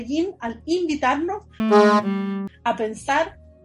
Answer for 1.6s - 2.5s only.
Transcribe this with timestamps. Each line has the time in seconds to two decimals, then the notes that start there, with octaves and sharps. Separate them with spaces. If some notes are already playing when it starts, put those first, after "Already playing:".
Already playing: A3
1.71 G#3
2.02 G3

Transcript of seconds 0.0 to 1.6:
Guin al invitarnos